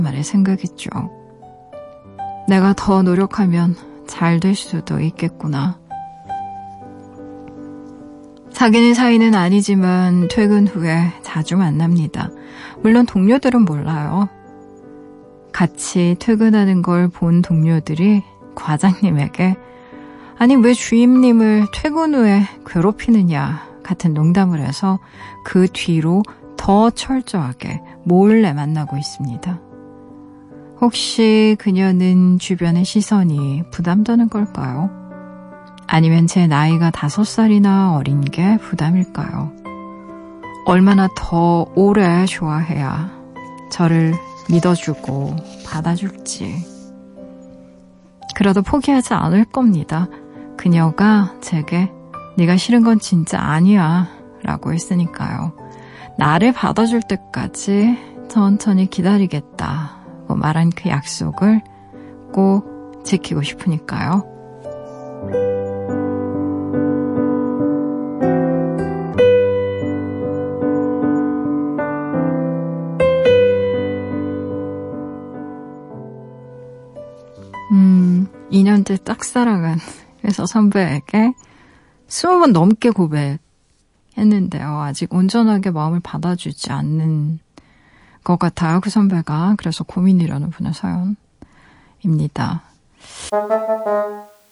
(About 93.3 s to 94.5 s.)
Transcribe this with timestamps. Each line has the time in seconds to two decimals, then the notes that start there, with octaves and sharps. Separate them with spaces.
93.33 G#3
93.50 A3
93.68 A3
93.86 G#3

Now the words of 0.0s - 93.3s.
말에 생각했죠. 내가 더 노력하면 잘될 수도 있겠구나. 사귀는 사이는 아니지만 퇴근 후에 자주 만납니다. 물론 동료들은 몰라요. 같이 퇴근하는 걸본 동료들이 과장님에게 아니 왜 주임님을 퇴근 후에 괴롭히느냐 같은 농담을 해서 그 뒤로 더 철저하게 몰래 만나고 있습니다. 혹시 그녀는 주변의 시선이 부담되는 걸까요? 아니면 제 나이가 다섯 살이나 어린 게 부담일까요? 얼마나 더 오래 좋아해야 저를 믿어주고 받아줄지. 그래도 포기하지 않을 겁니다. 그녀가 제게 네가 싫은 건 진짜 아니야 라고 했으니까요. 나를 받아줄 때까지 천천히 기다리겠다고 말한 그 약속을 꼭 지키고 싶으니까요. 음, 2년째 짝사랑한 회사 선배에게 20번 넘게 고백했는데요. 아직 온전하게 마음을 받아주지 않는 것 같아요. 그 선배가. 그래서 고민이라는 분의 사연입니다.